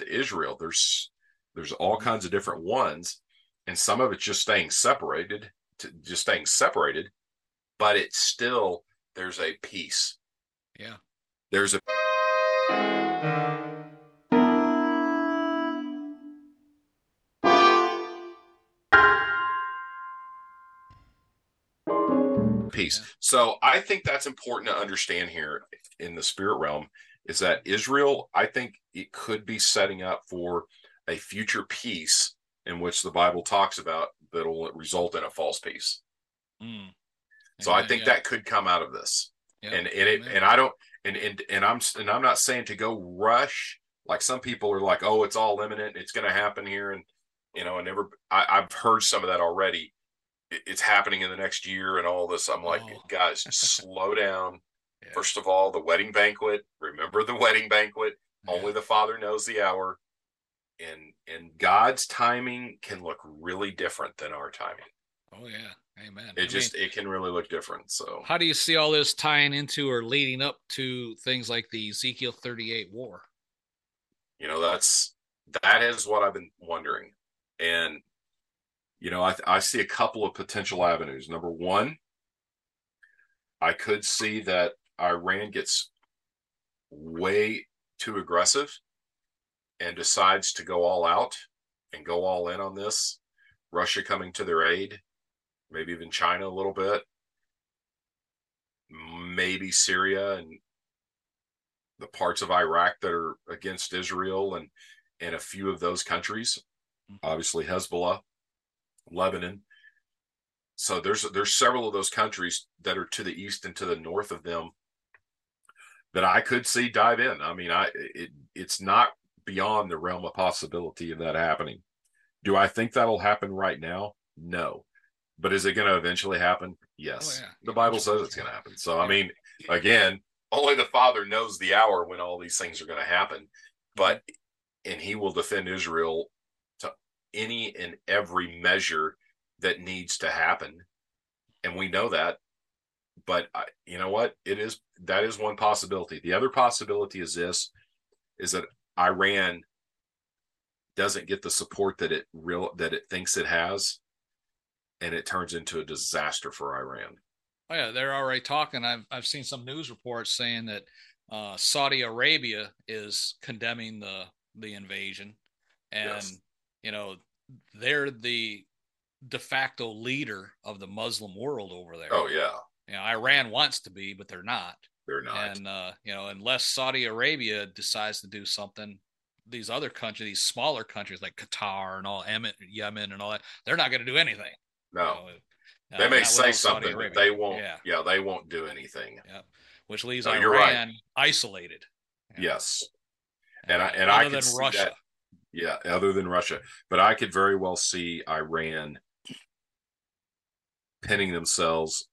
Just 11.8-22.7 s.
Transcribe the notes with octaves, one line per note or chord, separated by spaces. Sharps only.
C5 D#5
E3 G#3 A3 C4 E4 F#4
D3 D#3
B3 D4 E4 A#4
B3 F4 G4 A4 D6
C6 F6 G6 G#6 A#6
D#4 E4 G#4 A#4 D5 C6
C4 D4 G#4 C#5
D2 A#2 G3 A3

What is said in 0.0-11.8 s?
Israel. There's there's all kinds of different ones, and some of it's just staying separated, to just staying separated, but it's still there's a peace. Yeah. There's a